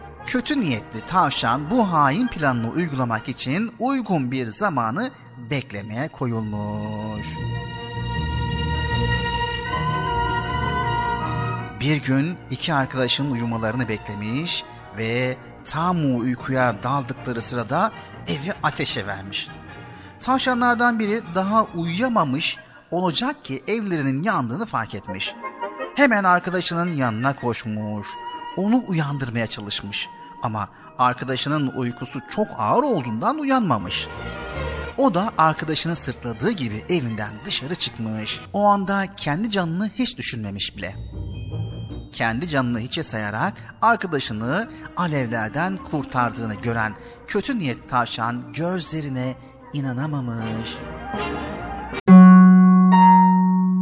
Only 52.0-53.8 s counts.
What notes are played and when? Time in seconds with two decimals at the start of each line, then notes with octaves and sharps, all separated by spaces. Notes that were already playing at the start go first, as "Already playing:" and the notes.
52.08 F#3
52.92 A#5